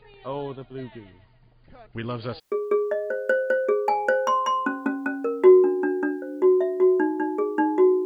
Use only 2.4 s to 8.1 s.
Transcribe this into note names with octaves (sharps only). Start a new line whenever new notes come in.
G#4
G#4
D#5
C5
C5
C5
G#4
G#5
C5
C6
C6
C#4
C#4
C#4
A#4
F#4
D4
D4
D4
C5
F#4
E5
F#4
D#4
D#4
G#4
D#4
F#4